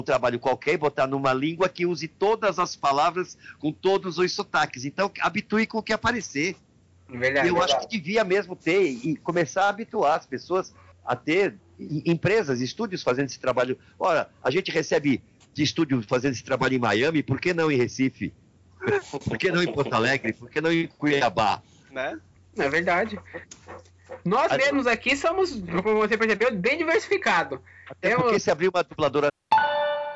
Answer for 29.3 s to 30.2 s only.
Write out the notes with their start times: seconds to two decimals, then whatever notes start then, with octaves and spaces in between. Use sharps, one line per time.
29.52 A5
29.58 F#6
29.63 D5